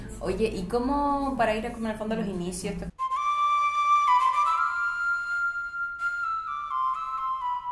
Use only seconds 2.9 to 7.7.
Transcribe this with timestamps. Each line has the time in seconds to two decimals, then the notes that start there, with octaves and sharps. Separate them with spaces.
2.99 C6
3.11 C6
3.17 D6
4.08 B5
4.20 C6
4.33 D6
4.46 E6
4.58 F6
6.00 F6
6.24 E6
6.47 D6
6.71 C6
6.95 E6
7.18 C6
7.41 B5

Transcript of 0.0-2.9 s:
Oye, ¿y cómo, para ir a como en el fondo a los inicios, esto es